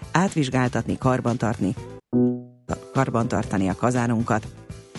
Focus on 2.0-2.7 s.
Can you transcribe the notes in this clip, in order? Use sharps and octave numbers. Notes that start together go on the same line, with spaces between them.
B2